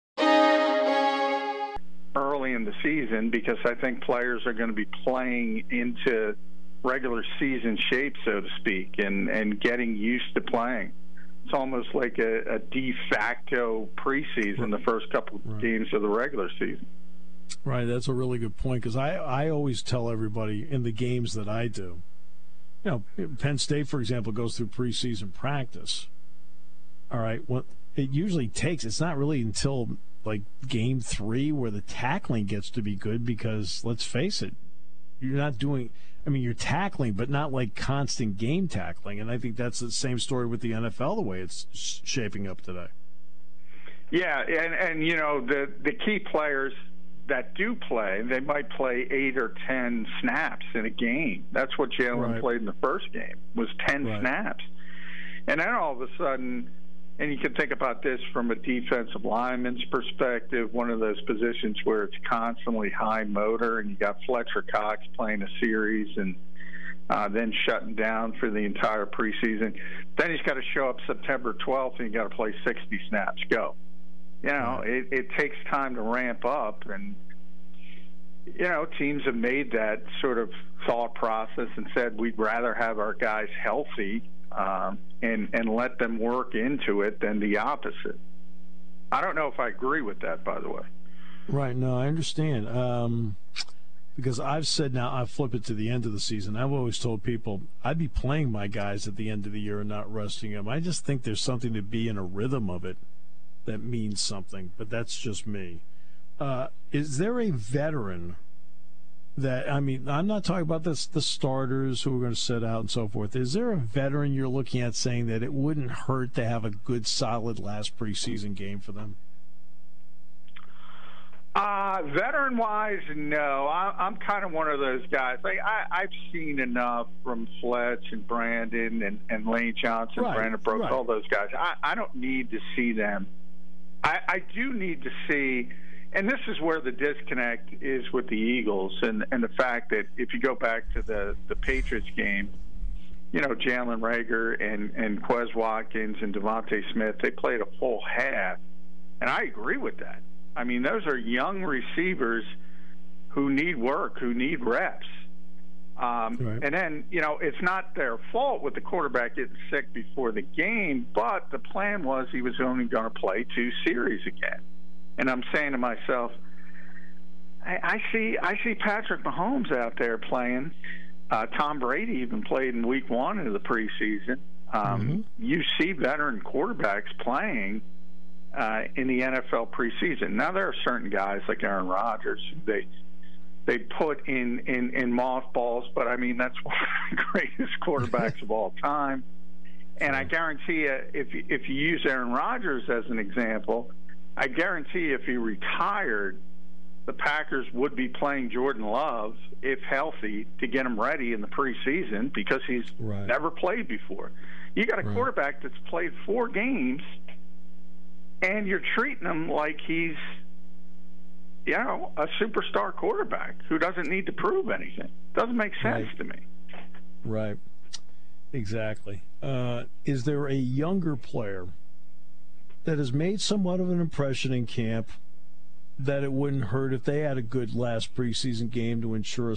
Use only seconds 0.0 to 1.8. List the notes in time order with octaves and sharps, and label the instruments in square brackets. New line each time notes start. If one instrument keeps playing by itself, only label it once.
[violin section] C#4 D#4 G#4 D#5
C#4 C#5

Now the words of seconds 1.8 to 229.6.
early in the season because I think players are going to be playing into regular season shape, so to speak, and, and getting used to playing. It's almost like a, a de facto preseason, the first couple of games of the regular season. Right, that's a really good point because I, I always tell everybody in the games that I do, you know, Penn State, for example, goes through preseason practice. All right, what it usually takes, it's not really until like game three where the tackling gets to be good because let's face it, you're not doing, I mean, you're tackling, but not like constant game tackling. And I think that's the same story with the NFL the way it's shaping up today. Yeah, and, and you know, the, the key players that do play, they might play eight or ten snaps in a game. That's what Jalen Right. played in the first game was ten Right. snaps, and then all of a sudden, and you can think about this from a defensive lineman's perspective, one of those positions where it's constantly high motor, and you got Fletcher Cox playing a series and. Uh, then shutting down for the entire preseason. Then he's got to show up September 12th and you got to play 60 snaps. Go you know, it, it takes time to ramp up, and you know, teams have made that sort of thought process and said we'd rather have our guys healthy um, and and let them work into it than the opposite. I don't know if I agree with that, by the way. Right. No, I understand. Um, because I've said now, I flip it to the end of the season. I've always told people I'd be playing my guys at the end of the year and not resting them. I just think there's something to be in a rhythm of it that means something, but that's just me. Uh, is there a veteran that I mean? I'm not talking about this the starters who are going to sit out and so forth. Is there a veteran you're looking at saying that it wouldn't hurt to have a good, solid last preseason game for them? Uh, veteran wise, no. I, I'm kind of one of those guys. Like I, I've seen enough from Fletch and Brandon and, and Lane Johnson, Right, Brandon Brooks, right. all those guys. I, I don't need to see them. I, I do need to see, and this is where the disconnect is with the Eagles, and and the fact that if you go back to the the Patriots game, you know Jalen Reagor and and Quez Watkins and DeVonta Smith, they played a full half, and I agree with that. I mean, those are young receivers who need work, who need reps. Um, Right. And then, you know, it's not their fault with the quarterback getting sick before the game, but the plan was he was only going to play two series again. And I'm saying to myself, I, I see, I see Patrick Mahomes out there playing. Uh, Tom Brady even played in Week One of the preseason. Um, You see veteran quarterbacks playing uh, in the NFL preseason. Now there are certain guys like Aaron Rodgers they they put in in in mothballs, but I mean that's one of the greatest quarterbacks of all time. And I guarantee you, if you- if you use Aaron Rodgers as an example, I guarantee if he retired, the Packers would be playing Jordan Love if healthy to get him ready in the preseason because he's Right. never played before. You got a Right. quarterback that's played four games, and you're treating him like he's, you know, a superstar quarterback who doesn't need to prove anything. Doesn't make sense Right. to me. Right. Exactly. Uh, is there a younger player that has made somewhat of an impression in camp that it wouldn't hurt if they had a good last preseason game to ensure a